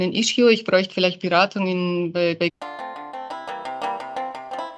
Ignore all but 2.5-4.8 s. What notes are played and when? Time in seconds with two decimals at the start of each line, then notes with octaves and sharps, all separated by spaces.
2.62 D3 F4
2.79 A3 C4
2.96 D3
3.13 A3 C4
3.30 C3 E4
3.47 E3 G3 A#3
3.65 C3
3.82 E3 G3 A#3
4.00 C3
4.16 F3 C4
4.35 C3
4.51 F3 C4
4.59 E4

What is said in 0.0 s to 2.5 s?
ein Issue, ich bräuchte vielleicht Beratung in, bei, bei